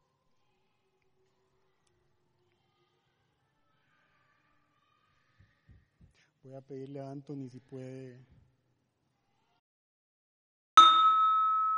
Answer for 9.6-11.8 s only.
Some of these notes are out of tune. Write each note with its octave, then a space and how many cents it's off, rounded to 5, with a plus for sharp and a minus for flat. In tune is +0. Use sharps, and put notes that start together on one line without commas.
E6 -35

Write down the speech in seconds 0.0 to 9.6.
Voy a pedirle a Anthony si puede